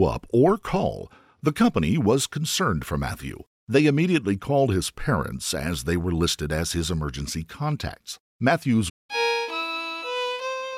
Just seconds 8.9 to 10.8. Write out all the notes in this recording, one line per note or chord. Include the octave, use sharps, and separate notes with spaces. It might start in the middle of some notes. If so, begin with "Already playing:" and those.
A#4 G#5
E4 E6
B4
C5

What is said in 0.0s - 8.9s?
up or call, the company was concerned for Matthew. They immediately called his parents as they were listed as his emergency contacts. Matthew's